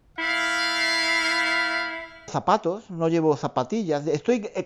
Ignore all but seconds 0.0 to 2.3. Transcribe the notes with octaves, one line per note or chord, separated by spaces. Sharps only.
A3 E4 F5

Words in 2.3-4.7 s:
zapatos, no llevo zapatillas. Estoy eh,